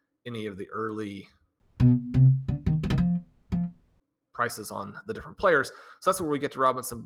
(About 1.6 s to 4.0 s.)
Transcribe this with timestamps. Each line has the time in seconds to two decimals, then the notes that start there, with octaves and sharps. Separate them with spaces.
1.80 B2
2.14 C3
2.48 D3
2.66 D#3
2.83 F3
2.90 D#3
2.98 F3
3.52 F3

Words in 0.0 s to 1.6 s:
any of the early